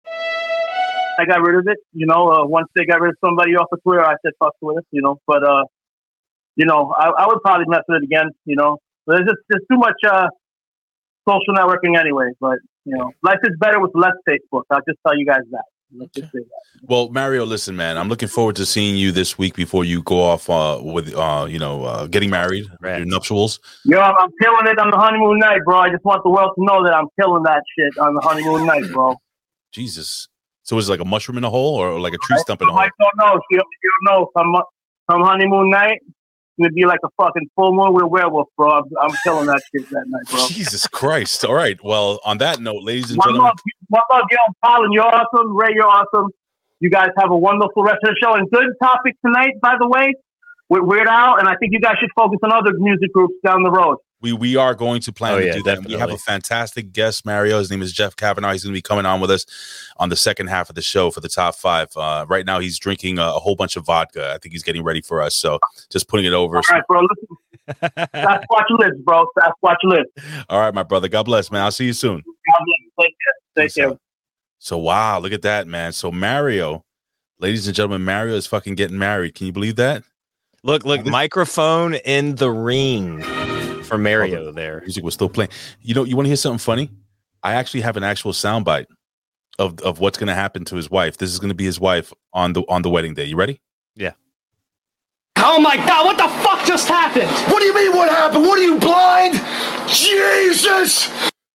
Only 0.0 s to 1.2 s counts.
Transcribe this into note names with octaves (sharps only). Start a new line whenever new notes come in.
E5
F#5